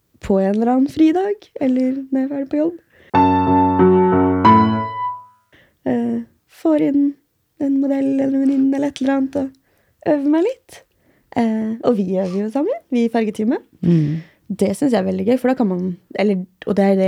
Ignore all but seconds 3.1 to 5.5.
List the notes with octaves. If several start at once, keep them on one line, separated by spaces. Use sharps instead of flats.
F#2 A5
F#2
F#3
F#2
A2 B5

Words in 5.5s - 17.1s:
eh, får inn en modell eller en venninne eller et eller annet og øver meg litt. Eh, og vi øver jo sammen, vi i fargeteamet. Det syns jeg er veldig gøy, for da kan man eller, Og det er det